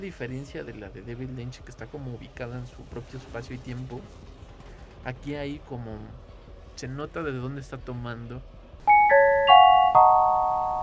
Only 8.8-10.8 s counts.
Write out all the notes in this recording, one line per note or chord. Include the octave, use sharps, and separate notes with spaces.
G#5 C#7
C#5 A5 G#6 A6 B6
F5 F#5 G#5 C#6 B6 F7
D#5 F#5 A5 A#5 C#6 D#6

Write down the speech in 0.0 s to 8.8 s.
diferencia de la de David Lynch, que está como ubicada en su propio espacio y tiempo, aquí hay como se nota de dónde está tomando